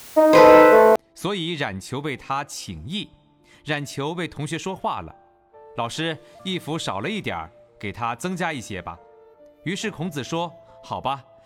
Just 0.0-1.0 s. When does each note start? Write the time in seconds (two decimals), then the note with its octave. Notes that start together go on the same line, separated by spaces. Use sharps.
0.17 D#4
0.33 A4 B4 C5
0.72 A3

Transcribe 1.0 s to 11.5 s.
所以冉求为他请益。冉求为同学说话了：“老师，一府少了一点儿，给他增加一些吧。”于是孔子说：“好吧，